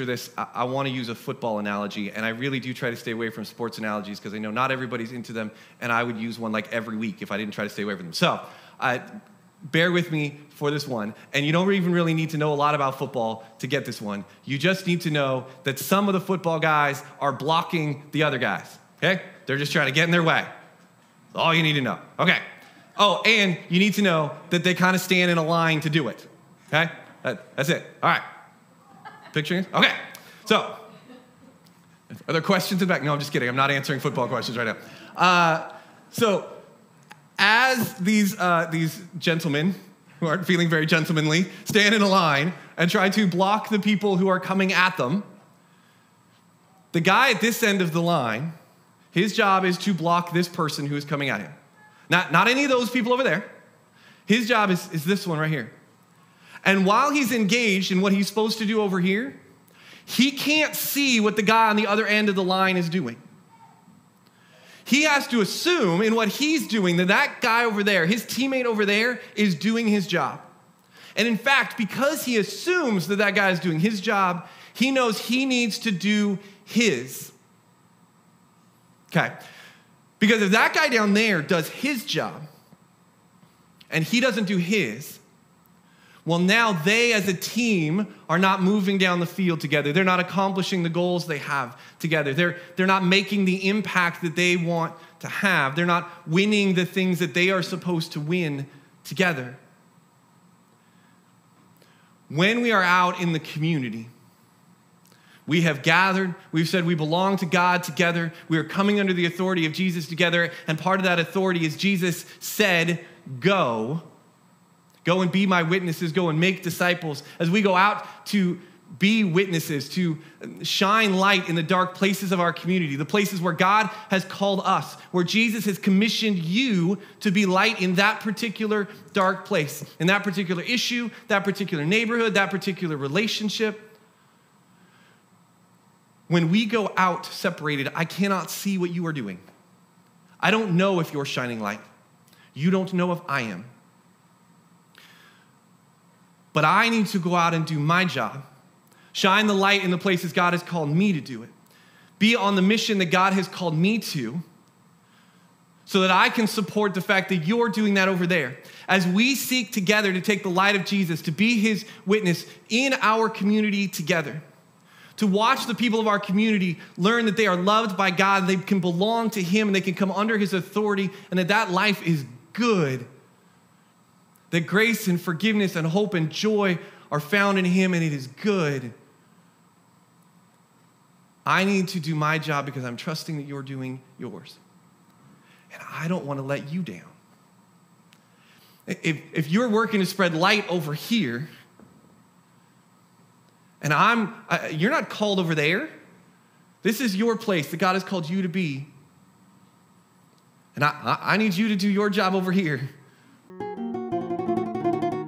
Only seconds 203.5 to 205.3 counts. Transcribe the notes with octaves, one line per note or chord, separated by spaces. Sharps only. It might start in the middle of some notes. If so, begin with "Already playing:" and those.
Already playing: F#3
G#4
A#3 G4
F#4
F3 F4
F#4
F4
F#4
A3 F4
F#4
F4
F#4
D#3 F4
F#4
F4
F#4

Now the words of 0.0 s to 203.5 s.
of this, I, I want to use a football analogy, and I really do try to stay away from sports analogies because I know not everybody's into them, and I would use one like every week if I didn't try to stay away from them. So, uh, bear with me for this one. And you don't even really need to know a lot about football to get this one. You just need to know that some of the football guys are blocking the other guys, okay? They're just trying to get in their way. That's all you need to know. Okay. Oh, and you need to know that they kind of stand in a line to do it, okay? That, that's it. All right. Picturing? Okay. So, are there questions in the back? No, I'm just kidding. I'm not answering football questions right now. Uh, so, as these, uh, these gentlemen who aren't feeling very gentlemanly stand in a line and try to block the people who are coming at them, the guy at this end of the line, his job is to block this person who is coming at him. Not, not any of those people over there. His job is, is this one right here. And while he's engaged in what he's supposed to do over here, he can't see what the guy on the other end of the line is doing. He has to assume in what he's doing that that guy over there, his teammate over there, is doing his job. And in fact, because he assumes that that guy is doing his job, he knows he needs to do his. Okay. Because if that guy down there does his job and he doesn't do his, well, now they as a team are not moving down the field together. They're not accomplishing the goals they have together. They're, they're not making the impact that they want to have. They're not winning the things that they are supposed to win together. When we are out in the community, we have gathered. We've said we belong to God together. We are coming under the authority of Jesus together. And part of that authority is Jesus said, Go Go and be my witnesses, go and make disciples. As we go out to be witnesses, to shine light in the dark places of our community, the places where God has called us, where Jesus has commissioned you to be light in that particular dark place, in that particular issue, that particular neighborhood, that particular relationship. When we go out separated, I cannot see what you are doing. I don't know if you're shining light. You don't know if I am. But I need to go out and do my job. Shine the light in the places God has called me to do it. Be on the mission that God has called me to so that I can support the fact that you're doing that over there. As we seek together to take the light of Jesus, to be his witness in our community together, to watch the people of our community learn that they are loved by God, they can belong to him, and they can come under his authority, and that that life is good that grace and forgiveness and hope and joy are found in Him and it is good. I need to do my job because I'm trusting that you're doing yours. And I don't want to let you down. If, if you're working to spread light over here, and I'm, you're not called over there. This is your place that God has called you to be. And I, I need you to do your job over here